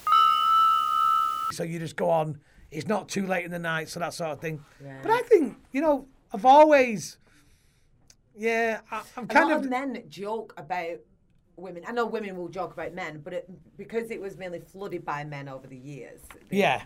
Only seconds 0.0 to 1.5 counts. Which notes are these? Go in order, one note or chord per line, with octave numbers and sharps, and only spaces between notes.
D#6
E6